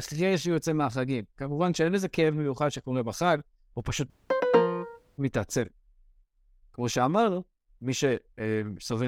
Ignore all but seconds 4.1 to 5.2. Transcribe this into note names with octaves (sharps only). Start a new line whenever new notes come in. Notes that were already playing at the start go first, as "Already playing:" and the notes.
C5
B4
F3 A#3 A#4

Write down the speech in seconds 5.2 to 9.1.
מתעצם. כמו שאמרנו, מי שסובל